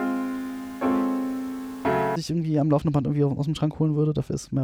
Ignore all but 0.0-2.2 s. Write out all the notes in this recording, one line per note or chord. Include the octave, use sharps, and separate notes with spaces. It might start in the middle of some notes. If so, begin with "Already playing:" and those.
Already playing: G#3 C4 F4
G#3 C4 F4 A4 C#5
C#3 F#3 A3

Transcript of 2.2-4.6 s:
ich irgendwie am laufenden Band irgendwie aus dem Schrank holen würde. Dafür ist mehr